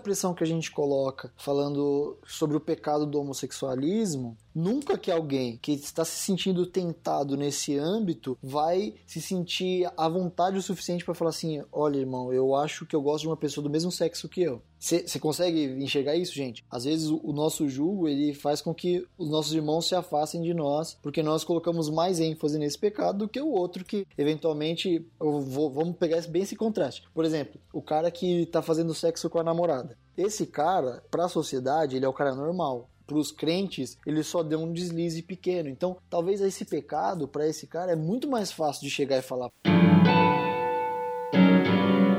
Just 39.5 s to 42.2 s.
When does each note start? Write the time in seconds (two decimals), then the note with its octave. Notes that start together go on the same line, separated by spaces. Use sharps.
39.65 G2 C#3 E3 F3 G3 A3
40.05 B4 F#5 A5
41.33 F#3 C#4 D#4 A#4
41.65 C#3 F#3 G3 B3 F4